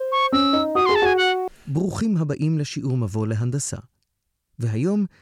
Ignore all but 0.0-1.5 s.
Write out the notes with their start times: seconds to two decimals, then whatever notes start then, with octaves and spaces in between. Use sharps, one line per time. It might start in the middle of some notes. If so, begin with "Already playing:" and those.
Already playing: C5
0.12 C#6
0.32 C#4 E6
0.53 D#4
0.75 F#4 D#6
0.86 C6
0.89 G#4
0.95 A5
1.02 F#4 G#5
1.17 F#5